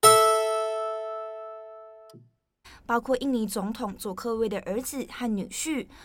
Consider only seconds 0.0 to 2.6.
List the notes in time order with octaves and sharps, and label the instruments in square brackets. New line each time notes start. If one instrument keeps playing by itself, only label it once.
[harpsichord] A4 E5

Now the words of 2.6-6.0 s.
包括印尼总统佐科威的儿子和女婿，